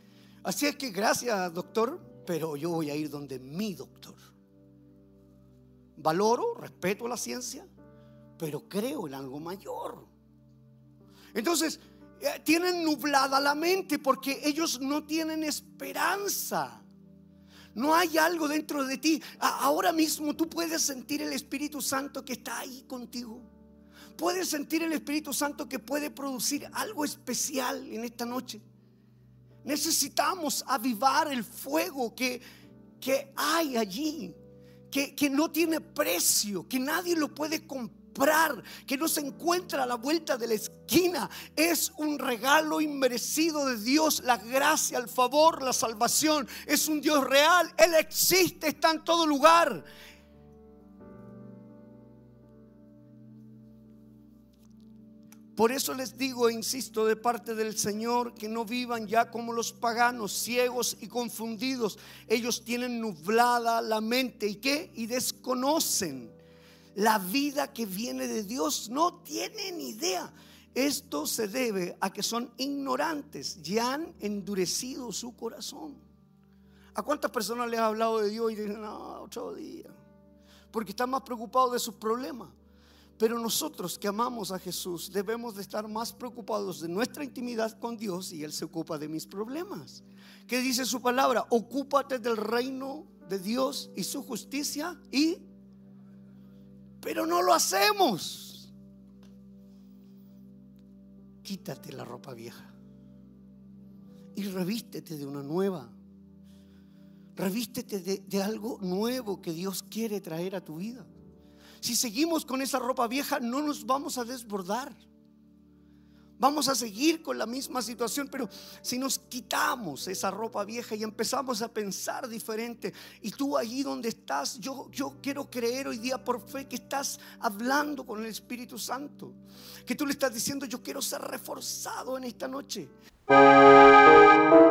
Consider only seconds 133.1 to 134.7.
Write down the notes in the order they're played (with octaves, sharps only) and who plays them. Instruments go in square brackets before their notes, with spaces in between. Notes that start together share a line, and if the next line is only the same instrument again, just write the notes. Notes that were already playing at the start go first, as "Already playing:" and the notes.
[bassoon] C#3 [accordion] G#4 G5
[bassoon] D#3
E4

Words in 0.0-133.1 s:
Así es que gracias, doctor, pero yo voy a ir donde mi doctor. Valoro, respeto la ciencia, pero creo en algo mayor. Entonces, tienen nublada la mente porque ellos no tienen esperanza. No hay algo dentro de ti. Ahora mismo tú puedes sentir el Espíritu Santo que está ahí contigo. Puedes sentir el Espíritu Santo que puede producir algo especial en esta noche. Necesitamos avivar el fuego que, que hay allí, que, que no tiene precio, que nadie lo puede comprar que no se encuentra a la vuelta de la esquina. Es un regalo inmerecido de Dios, la gracia, el favor, la salvación. Es un Dios real. Él existe, está en todo lugar. Por eso les digo e insisto de parte del Señor que no vivan ya como los paganos, ciegos y confundidos. Ellos tienen nublada la mente y qué? Y desconocen la vida que viene de Dios. No tienen idea. Esto se debe a que son ignorantes y han endurecido su corazón. ¿A cuántas personas les ha hablado de Dios y dicen, no, otro día? Porque están más preocupados de sus problemas. Pero nosotros que amamos a Jesús debemos de estar más preocupados de nuestra intimidad con Dios y Él se ocupa de mis problemas. ¿Qué dice su palabra? Ocúpate del reino de Dios y su justicia y pero no lo hacemos. Quítate la ropa vieja y revístete de una nueva. Revístete de, algo nuevo que Dios quiere traer a tu vida. Si seguimos con esa ropa vieja, no nos vamos a desbordar. Vamos a seguir con la misma situación, pero si nos quitamos esa ropa vieja y empezamos a pensar diferente, y tú allí donde estás, yo, yo quiero creer hoy día por fe que estás hablando con el Espíritu Santo, que tú le estás diciendo, yo quiero ser reforzado en esta noche,